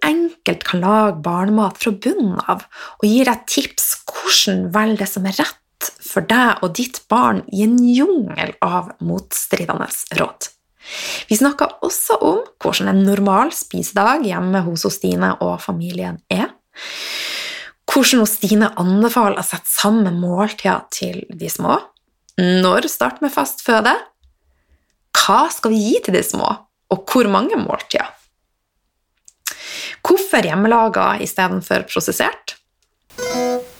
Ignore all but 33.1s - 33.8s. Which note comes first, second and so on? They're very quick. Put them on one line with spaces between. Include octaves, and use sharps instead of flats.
B4 C5 F5 E4 B3